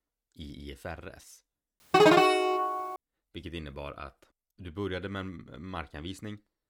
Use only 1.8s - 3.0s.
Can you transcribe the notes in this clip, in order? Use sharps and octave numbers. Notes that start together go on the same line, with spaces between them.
F#4
G#4
D#4
F4
F#4